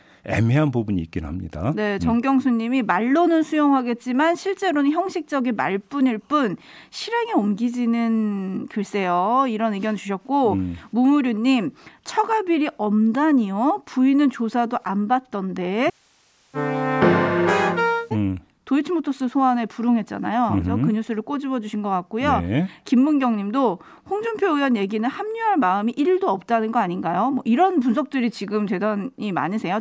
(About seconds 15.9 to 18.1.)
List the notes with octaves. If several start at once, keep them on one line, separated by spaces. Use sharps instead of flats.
D3 C4
G1 G#2 F3
G3 G#4
A#4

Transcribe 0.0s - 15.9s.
애매한 부분이 있긴 합니다. 네, 정경수 님이 말로는 수용하겠지만 실제로는 형식적인 말뿐일 뿐 실행에 옮기지는 글쎄요. 이런 의견 주셨고 음. 무무류 님 처가비리 엄다니요. 부인은 조사도 안 받던데.